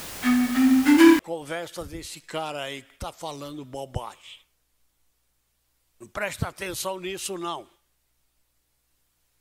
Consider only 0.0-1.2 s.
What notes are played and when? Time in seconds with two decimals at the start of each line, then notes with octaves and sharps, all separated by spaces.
0.23 B3
0.54 C4
0.86 D4
0.98 E4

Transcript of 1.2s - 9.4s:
conversa desse cara aí que está falando bobagem? Não presta atenção nisso, não.